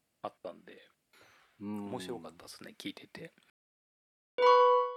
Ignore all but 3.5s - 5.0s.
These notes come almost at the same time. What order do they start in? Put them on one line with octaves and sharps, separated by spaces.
B4 B5 C#6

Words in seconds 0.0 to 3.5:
あったんで面面白かったですね聞いてて。